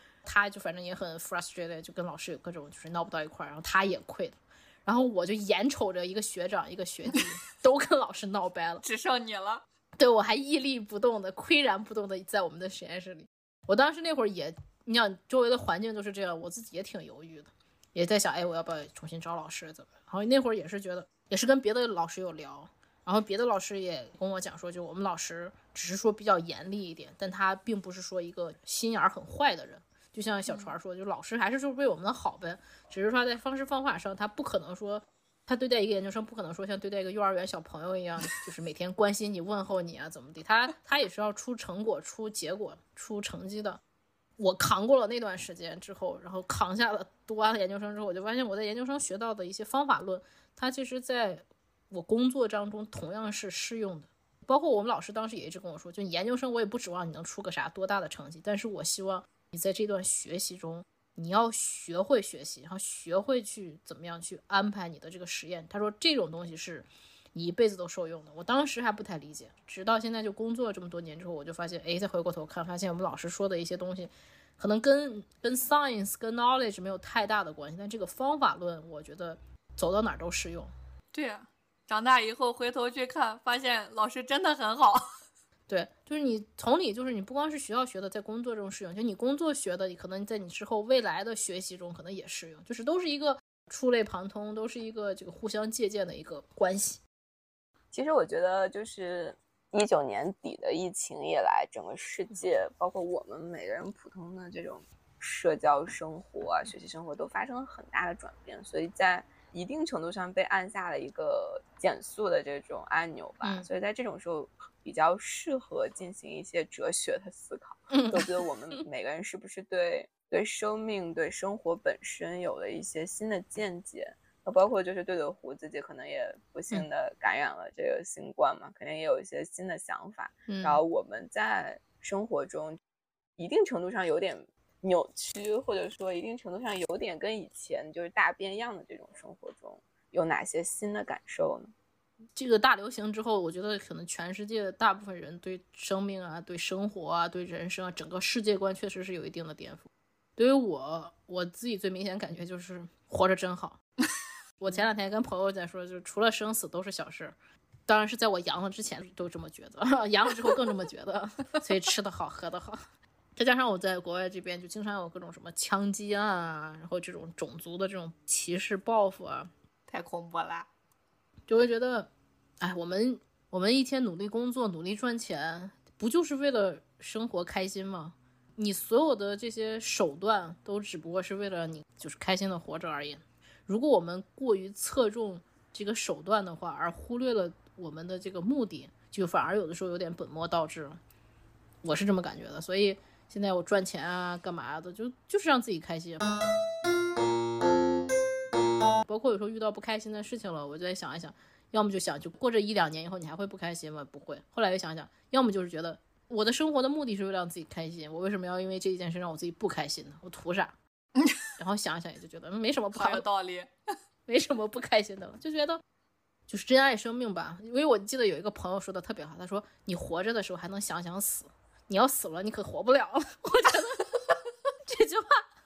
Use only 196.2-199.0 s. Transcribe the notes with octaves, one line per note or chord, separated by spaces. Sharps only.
G#3
E5
F4
A#2
F2
C5
A#2
A3